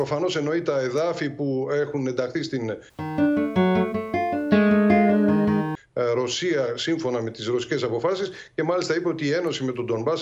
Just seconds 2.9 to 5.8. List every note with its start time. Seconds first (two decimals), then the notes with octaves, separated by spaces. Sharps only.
2.99 D#3
3.18 D4
3.36 A3
3.56 F#3
3.75 A3
3.94 A3
4.14 F4
4.32 D4
4.52 G#3 A3
4.71 A3
4.90 F4
5.09 D4
5.28 D#3
5.47 D#3